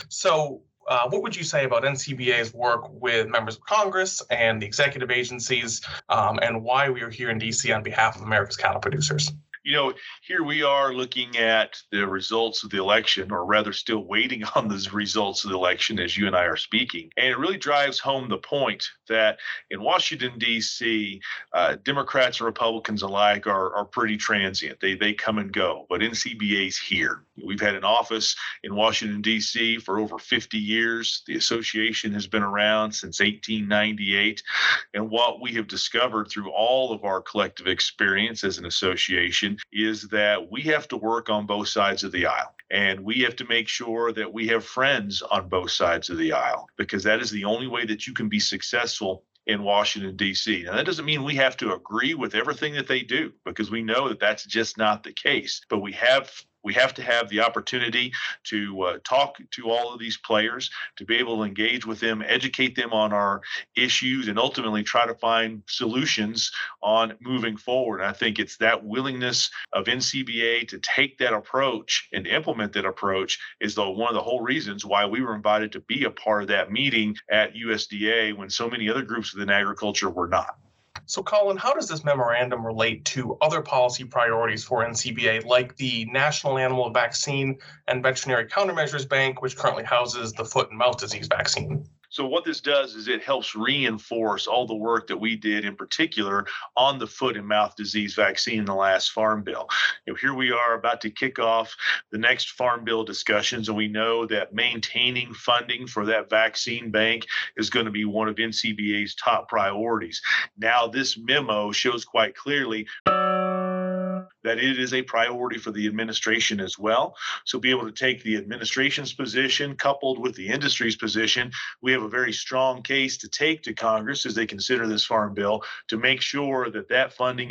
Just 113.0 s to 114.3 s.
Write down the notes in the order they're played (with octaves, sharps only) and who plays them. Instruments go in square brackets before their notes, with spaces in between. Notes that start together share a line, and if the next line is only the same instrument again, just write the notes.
[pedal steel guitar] F#3 C#5 D5 E6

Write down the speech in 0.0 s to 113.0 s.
So, uh, what would you say about NCBA's work with members of Congress and the executive agencies, um, and why we are here in DC on behalf of America's cattle producers? You know, here we are looking at the results of the election, or rather, still waiting on the results of the election as you and I are speaking. And it really drives home the point that in Washington, D.C., uh, Democrats and Republicans alike are, are pretty transient. They, they come and go, but NCBA's here. We've had an office in Washington, D.C. for over 50 years. The association has been around since 1898. And what we have discovered through all of our collective experience as an association is that we have to work on both sides of the aisle. And we have to make sure that we have friends on both sides of the aisle because that is the only way that you can be successful in Washington, D.C. Now, that doesn't mean we have to agree with everything that they do because we know that that's just not the case. But we have We have to have the opportunity to uh, talk to all of these players, to be able to engage with them, educate them on our issues, and ultimately try to find solutions on moving forward. I think it's that willingness of NCBA to take that approach and implement that approach is the one of the whole reasons why we were invited to be a part of that meeting at USDA when so many other groups within agriculture were not. So, Colin, how does this memorandum relate to other policy priorities for NCBA, like the National Animal Vaccine and Veterinary Countermeasures Bank, which currently houses the foot and mouth disease vaccine? So what this does is it helps reinforce all the work that we did in particular on the foot and mouth disease vaccine in the last farm bill. You know, here we are about to kick off the next farm bill discussions and we know that maintaining funding for that vaccine bank is going to be one of NCBA's top priorities. Now this memo shows quite clearly